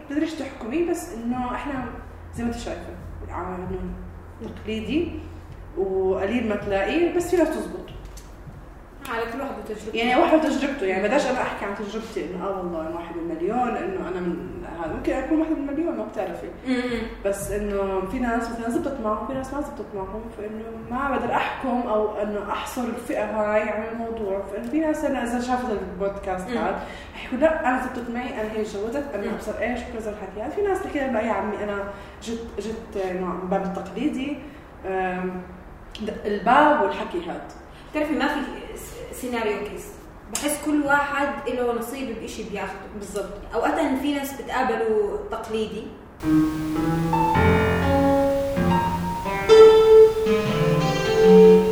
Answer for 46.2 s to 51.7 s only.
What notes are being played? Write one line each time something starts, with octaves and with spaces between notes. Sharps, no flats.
D#3
E3
A5
F1
C#4
F2
A#5
G3
A4
G#3
D3 E3 F3 D4
D#2 G4 G5
F4 A4
F#3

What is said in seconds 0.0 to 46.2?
بتقدريش تحكمي بس إنه إحنا زي ما أنت شايفة عامل تقليدي وقليل ما تلاقيه بس في ناس تزبط. على كل واحد وتجربته يعني واحد تجربته يعني بداش أنا أحكي عن تجربتي إنه آه والله واحد من مليون إنه أنا من هذا. ممكن أكون واحد من مليون ما بتعرفي. بس إنه في ناس مثلا زبطت معهم في ناس ما زبطت معهم فإنه ما بقدر أحكم أو إنه أحصر الفئة هاي عن الموضوع. فإنه في ناس أنا إذا شافت البودكاست هذا حيقول لا أنا زبطت معي أنا هي تجوزت أنا أبصر إيش وكذا الحكي هذا. في ناس تحكي لا يا عمي أنا جت جت انه من باب التقليدي الباب والحكي هذا بتعرفي ما في سيناريو كيس؟ بحس كل واحد له نصيب بشيء بياخده. بالضبط. اوقات في ناس بتقابلوا تقليدي